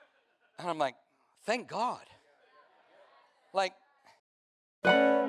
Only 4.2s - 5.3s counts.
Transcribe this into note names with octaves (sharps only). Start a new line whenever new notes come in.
A3 C#4 B4 D5 F#5 B5